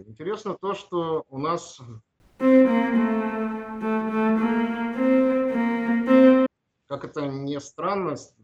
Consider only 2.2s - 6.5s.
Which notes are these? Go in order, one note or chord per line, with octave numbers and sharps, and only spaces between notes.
C4
A#3
A3
A3
A3
A#3
C4
A#3
C4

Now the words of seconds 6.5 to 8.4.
как это не странно,